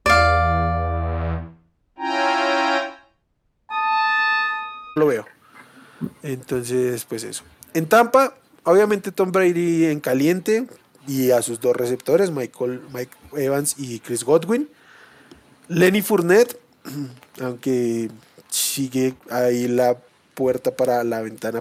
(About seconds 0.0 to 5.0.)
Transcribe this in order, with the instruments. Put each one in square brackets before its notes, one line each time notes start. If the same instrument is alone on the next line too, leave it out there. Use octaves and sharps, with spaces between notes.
[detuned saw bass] E2 [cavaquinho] D5 F5
[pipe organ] C#4 E4 F4 G5 G#5 A#5
[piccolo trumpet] A5 [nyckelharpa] D#6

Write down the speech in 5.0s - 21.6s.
lo veo. Entonces, pues eso. En Tampa, obviamente Tom Brady en caliente y a sus dos receptores, Michael, Mike Evans y Chris Godwin. Lenny Fournette, aunque sigue ahí la puerta para la ventana